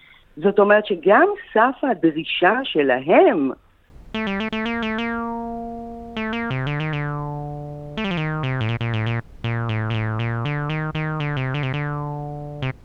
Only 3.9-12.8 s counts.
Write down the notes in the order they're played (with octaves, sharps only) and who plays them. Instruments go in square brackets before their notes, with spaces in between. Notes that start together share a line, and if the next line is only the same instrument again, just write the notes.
[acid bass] A3
G3
A3
A3
A#3
A3
A#3
A3
A#3
C3
D3
D#3
D3
A3
G3
F3
D#3
C3
A2
A#2
A#2
A2
A#2
A#2
A2
A#2
A2
A#2
D3
D#3
D#3
D3
C3
D3
C3
D3
C3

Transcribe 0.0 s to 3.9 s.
זאת אומרת שגם סף הדרישה שלהם